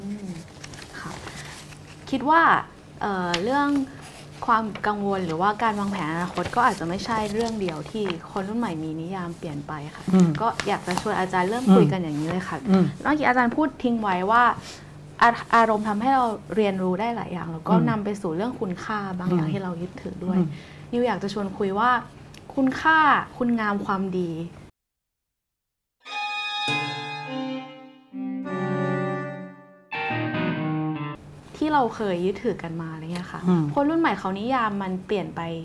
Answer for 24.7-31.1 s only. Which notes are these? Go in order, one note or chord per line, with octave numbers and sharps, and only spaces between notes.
G#5 D#6 A6
D3
C4
G3 C4
C#3 F#3 G3 D4 G4
A#4 G5 A5
A#2 D#4
E2 F#3 G#3 D#4 B4
D#3
D3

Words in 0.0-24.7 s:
มค่ะคิดว่าเอ่อเรื่องความกังวลหรือว่าการวางแผนอนาคตก็อาจจะไม่ใช่เรื่องเดียวที่คนรุ่นใหม่มีนิยามเปลี่ยนไปค่ะอืมก็อยากจะชวนอาจารย์เริ่มอืมคุยกันอย่างนี้เลยค่ะอืมเมื่อกี้อาจารย์พูดทิ้งไว้ว่าอาอารมณ์ทำให้เราเรียนรู้ได้หลายอย่าง แล้วก็อืมนำไปสู่เรื่องคุณค่าบางอย่างอืมที่เรายึดถือด้วยอืมนิวอยากจะชวนคุยว่าคุณค่าคุณงามความดี